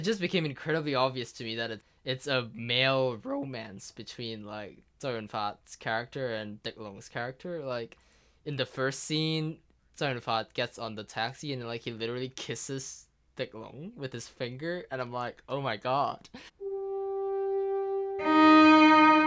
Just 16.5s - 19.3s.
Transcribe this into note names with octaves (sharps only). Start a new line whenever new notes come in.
G4
D#4